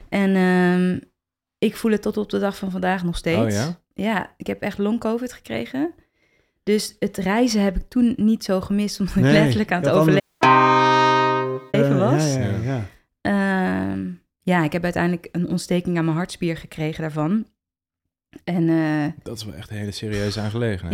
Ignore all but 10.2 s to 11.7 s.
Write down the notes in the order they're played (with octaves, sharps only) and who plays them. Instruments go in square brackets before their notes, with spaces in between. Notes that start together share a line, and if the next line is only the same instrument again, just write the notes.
[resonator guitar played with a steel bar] C3 [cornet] D#4